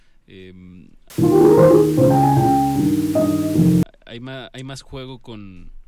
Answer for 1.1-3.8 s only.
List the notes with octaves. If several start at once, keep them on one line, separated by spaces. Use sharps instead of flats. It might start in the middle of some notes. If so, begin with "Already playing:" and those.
D#2 D#3 F4
G4
G#4
A#4
D#2 D#3 C5
G#4
C#2 C#3 C5
G5
G#5
C#2 C#3 G5
G2 D#3
G2 D#3 D#5
F2 C3 D#3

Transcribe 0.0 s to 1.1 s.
Eh,